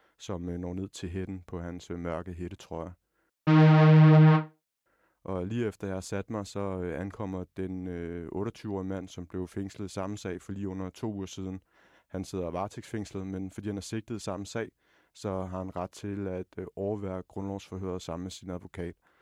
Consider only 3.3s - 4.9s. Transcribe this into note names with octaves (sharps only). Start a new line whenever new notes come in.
D#3